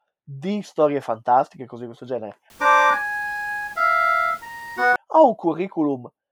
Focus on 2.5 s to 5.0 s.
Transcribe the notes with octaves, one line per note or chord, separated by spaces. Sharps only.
D4 C5 A#5 D6
G#5
E5 F5
A#5
B3 F#4 F#5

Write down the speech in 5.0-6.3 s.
Ha un curriculum